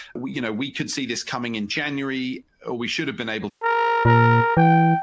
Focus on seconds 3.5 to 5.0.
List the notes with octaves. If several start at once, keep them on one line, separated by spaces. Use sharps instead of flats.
A#4
A#2 A#4
E3 G5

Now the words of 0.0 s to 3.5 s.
you know, we could see this coming in January, or we should have been able